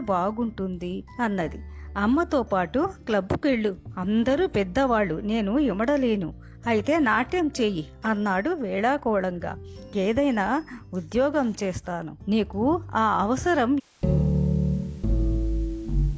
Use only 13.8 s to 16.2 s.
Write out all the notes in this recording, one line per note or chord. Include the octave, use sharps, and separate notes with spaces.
D2 F#3
G#1 A2
G1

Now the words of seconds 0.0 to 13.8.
బాగుంటుంది అన్నది. అమ్మతో పాటు క్లబ్కెళ్ళు. అందరూ పెద్దవాళ్ళు. నేను ఇమడలేను. అయితే నాట్యం చెయ్యి అన్నాడు వేళాకోళంగా. ఏదైనా ఉద్యోగం చేస్తాను. నీకు ఆ అవసరం